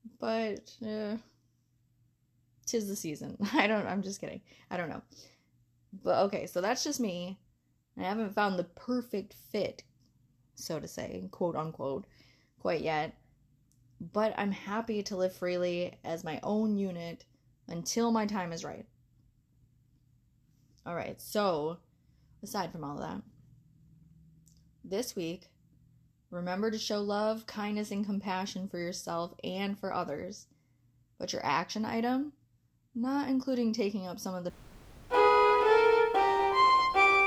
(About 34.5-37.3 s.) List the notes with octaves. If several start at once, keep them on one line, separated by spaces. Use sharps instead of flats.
G#4 B4
A4 A#4
G4 A#5
C6
G4 D6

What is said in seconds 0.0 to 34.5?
but uh, tis the season. I don't, I'm just kidding. I don't know. But okay, so that's just me. I haven't found the perfect fit, so to say, quote unquote, quite yet. But I'm happy to live freely as my own unit until my time is right. All right, so aside from all of that, this week, remember to show love, kindness, and compassion for yourself and for others. But your action item, not including taking up some of the